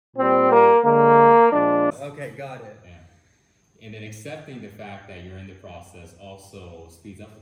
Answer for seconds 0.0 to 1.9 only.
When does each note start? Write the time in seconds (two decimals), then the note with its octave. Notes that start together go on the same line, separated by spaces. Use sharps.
0.16 A#2 G3 C4
0.50 A#3
0.83 D3 G#3 A#3
1.50 A#2 F3 G#3 D4